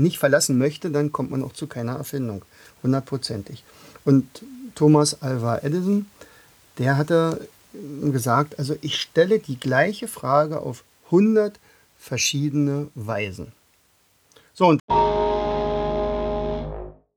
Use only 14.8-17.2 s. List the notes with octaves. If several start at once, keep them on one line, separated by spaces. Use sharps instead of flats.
G#1 D#2 G#3 F#4 G#4 A#5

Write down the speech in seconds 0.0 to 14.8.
nicht verlassen möchte, dann kommt man auch zu keiner Erfindung. Hundertprozentig. Und Thomas Alva Edison, der hatte gesagt, also ich stelle die gleiche Frage auf 100 verschiedene Weisen. So, und